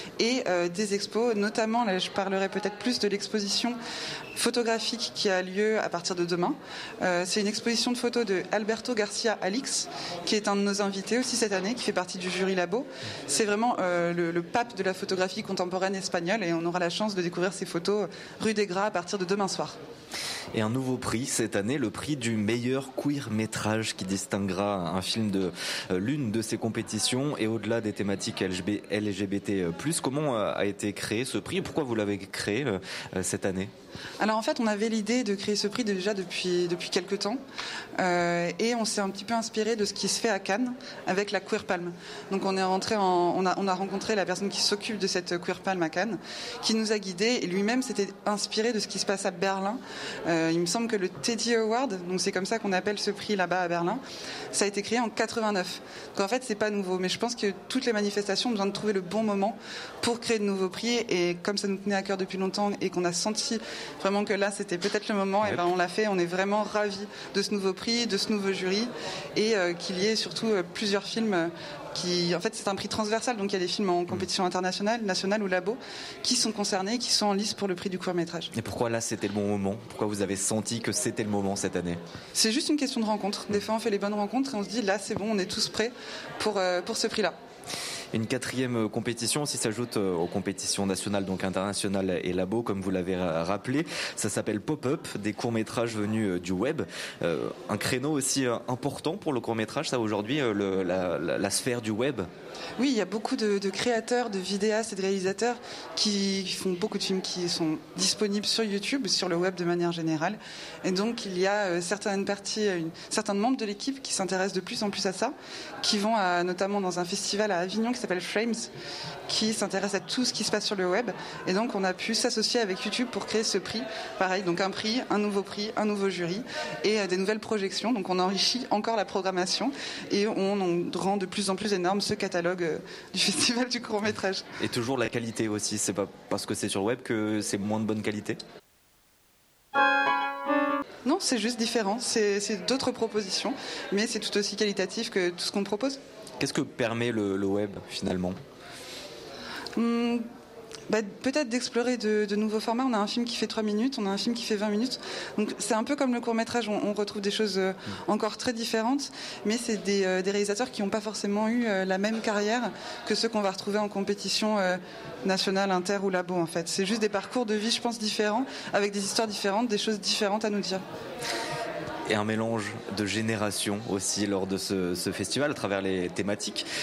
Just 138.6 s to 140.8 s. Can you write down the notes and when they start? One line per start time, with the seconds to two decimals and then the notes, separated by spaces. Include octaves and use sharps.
139.75 C#4 C5 G#5
140.06 B5 C#6
140.45 C#4 D4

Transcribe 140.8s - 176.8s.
Non, c'est juste différent. C'est d'autres propositions, mais c'est tout aussi qualitatif que tout ce qu'on propose. Qu'est-ce que permet le, web finalement? Hum, bah, peut-être d'explorer de, nouveaux formats. On a un film qui fait 3 minutes, on a un film qui fait 20 minutes. Donc c'est un peu comme le court métrage, on, retrouve des choses euh, mm. encore très différentes, mais c'est des, euh, réalisateurs qui n'ont pas forcément eu euh, la même carrière que ceux qu'on va retrouver en compétition nationale, inter ou labo en fait. C'est juste des parcours de vie, je pense, différents, avec des histoires différentes, des choses différentes à nous dire et un mélange de générations aussi lors de ce, festival à travers les thématiques,